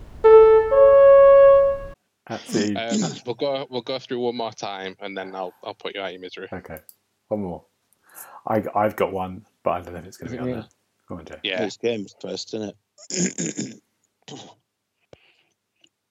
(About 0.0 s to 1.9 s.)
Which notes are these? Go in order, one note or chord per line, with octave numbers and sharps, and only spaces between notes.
A4
C#5